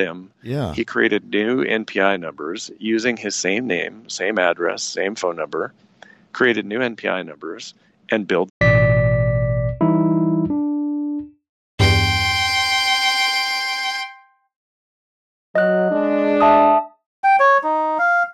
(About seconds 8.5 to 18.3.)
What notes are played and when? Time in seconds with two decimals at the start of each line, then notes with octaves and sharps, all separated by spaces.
8.61 A1 B2 D5 B6
9.81 E3 G3 D#4 E4
10.50 D4
11.80 E2 G2 G5 C6
15.55 F#3 D#5 F#6
15.91 G#3 D4
16.41 E5 A5 D#6
17.24 G5
17.40 C#5
17.63 D#4
17.99 F5